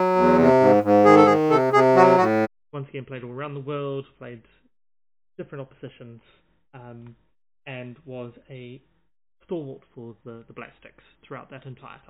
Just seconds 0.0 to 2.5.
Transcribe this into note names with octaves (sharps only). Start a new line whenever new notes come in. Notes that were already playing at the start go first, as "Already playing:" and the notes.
Already playing: F#3
E2
C3
G#2
G#2
D#3 G#4
A4
D#3 G#4
C3 A4
C3 G#4
F#3 F#4
A2 F#4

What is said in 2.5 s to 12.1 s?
once again, played all around the world. Played different oppositions. Um, and was a stalwart for the, the Black Sticks throughout that entire time.